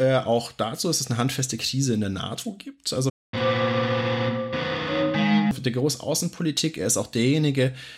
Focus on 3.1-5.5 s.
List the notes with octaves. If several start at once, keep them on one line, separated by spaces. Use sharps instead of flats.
A#2 B3 C5 D6
D#3 B3
D#4 C#5
D#3 G#3 F5